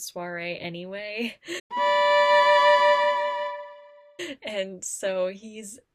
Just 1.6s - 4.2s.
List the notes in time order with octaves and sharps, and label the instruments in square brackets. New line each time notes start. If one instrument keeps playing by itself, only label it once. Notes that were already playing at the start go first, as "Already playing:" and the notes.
[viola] D5 B5